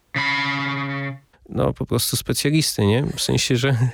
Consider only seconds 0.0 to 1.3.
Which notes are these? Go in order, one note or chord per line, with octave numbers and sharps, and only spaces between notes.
C#3 B5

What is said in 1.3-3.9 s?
no, po prostu specjalisty, nie? W sensie, że...